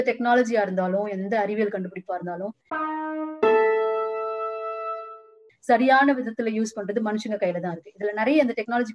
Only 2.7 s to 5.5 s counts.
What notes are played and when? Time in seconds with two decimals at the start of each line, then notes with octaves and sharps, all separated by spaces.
2.71 D#4
3.43 A4 E5